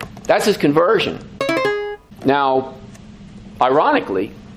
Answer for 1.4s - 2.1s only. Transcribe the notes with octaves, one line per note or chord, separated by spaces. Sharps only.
C#5
E4
C5
G#4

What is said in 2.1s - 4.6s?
Now, ironically,